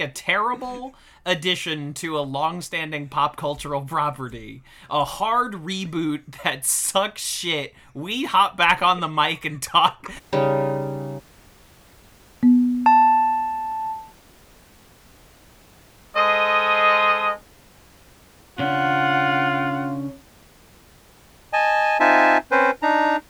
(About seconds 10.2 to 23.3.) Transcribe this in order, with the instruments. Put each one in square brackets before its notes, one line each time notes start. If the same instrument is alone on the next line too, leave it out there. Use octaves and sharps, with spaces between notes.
[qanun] C#3 G3 C#4 D#4
[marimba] B3
[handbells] A5
[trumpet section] G#3 A4 C5 D#5 D#6
[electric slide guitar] C#3 C#4 D4 [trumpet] F4 [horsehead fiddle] F#5
[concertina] D#5 G#5 A5
C4 D#4 F4 E5 G#5 A5
C4 C#4 B4 C5
D4 D#4 A#5